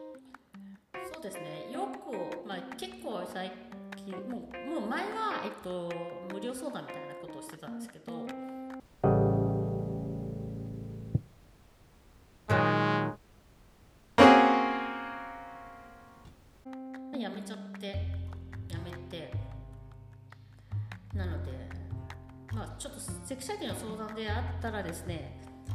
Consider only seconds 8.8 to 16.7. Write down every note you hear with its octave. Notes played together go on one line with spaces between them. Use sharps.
A1 C#3 G3 A3 D#5 F#5
A#2 D#3 F#3 G#3
A#3 C4 C#4 F#4 G#4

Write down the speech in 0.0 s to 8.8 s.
あ、そうですね、よく、まあ、結構最近、もうもう前は、えっと、無料相談みたいなことをしてたんですけど、